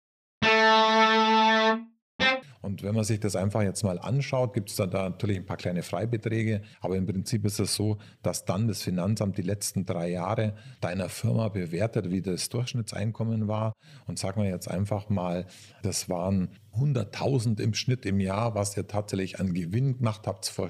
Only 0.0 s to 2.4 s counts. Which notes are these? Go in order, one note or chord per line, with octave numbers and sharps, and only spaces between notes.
A3
C4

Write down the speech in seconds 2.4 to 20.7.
Und wenn man sich das einfach jetzt mal anschaut, gibt es da, natürlich ein paar kleine Freibeträge, aber im Prinzip ist es so, dass dann das Finanzamt die letzten drei Jahre deiner Firma bewertet, wie das Durchschnittseinkommen war. Und sagen wir jetzt einfach mal, das waren 100.000 im Schnitt im Jahr, was ihr tatsächlich an Gewinn gemacht habt vor